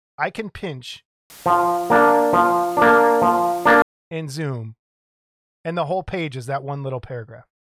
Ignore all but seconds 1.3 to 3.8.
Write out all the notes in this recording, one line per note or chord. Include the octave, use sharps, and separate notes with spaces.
F3
A#3 D4
F3
A#3 D4
F3
A#3 D4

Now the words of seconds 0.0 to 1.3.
I can pinch